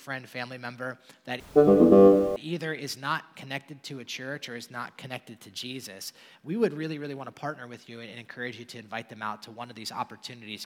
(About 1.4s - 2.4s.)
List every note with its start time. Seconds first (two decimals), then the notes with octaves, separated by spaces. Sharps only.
1.56 D3
1.67 G2
1.79 E2
1.91 G2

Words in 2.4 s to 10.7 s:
either is not connected to a church or is not connected to Jesus, we would really, really want to partner with you and encourage you to invite them out to one of these opportunities